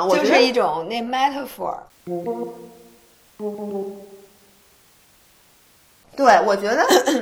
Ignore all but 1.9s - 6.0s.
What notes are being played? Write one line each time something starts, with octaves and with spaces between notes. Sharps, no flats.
F3
A#3
G#3
G#3
G3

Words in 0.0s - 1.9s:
我就是一种那 metaphor。